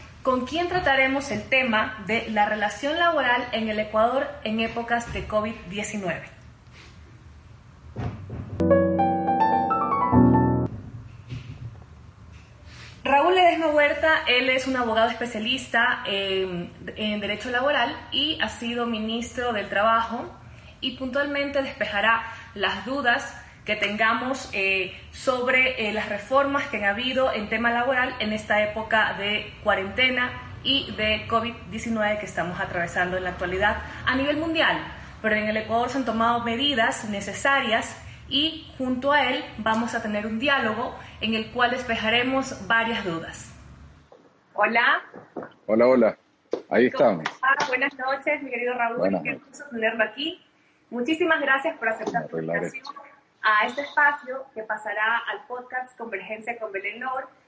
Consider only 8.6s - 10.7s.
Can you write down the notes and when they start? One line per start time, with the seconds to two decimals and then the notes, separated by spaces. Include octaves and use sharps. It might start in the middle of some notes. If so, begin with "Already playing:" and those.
Already playing: F#2 E3 B3 D5
8.70 C#5
8.99 G5
9.27 G5
9.40 A5
9.52 G5
9.70 E6
9.81 D6
9.91 C#6
10.01 B5
10.12 E2 B2 F#3 C#4 A5
10.34 A5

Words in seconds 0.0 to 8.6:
con quien trataremos el tema de la relación laboral en el Ecuador en épocas de COVID-19.